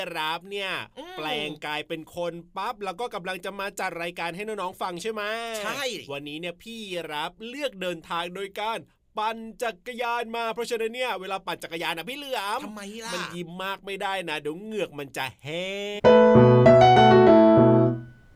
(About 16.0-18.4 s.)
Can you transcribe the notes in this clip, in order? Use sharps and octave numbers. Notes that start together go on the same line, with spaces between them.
A3 B4
B2
B2 E5
F#5
A3 F#5
F#4
A3 E4
B2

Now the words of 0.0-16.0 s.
รับเนี่ยอืมแปลงกายเป็นคนปั๊บแล้วก็กำลังจะมาจัดรายการให้น้องๆฟังใช่ไหมใช่ วันนี้เนี่ยพี่รับเลือกเดินทางโดยการปั่นจักรยานมาเพราะฉะนั้นเนี่ยเวลาปั่นจักรยานนะพี่เหลือมทำไมล่ะมันยิ้มมากไม่ได้นะเดี๋ยวเหงือกมันจะแห้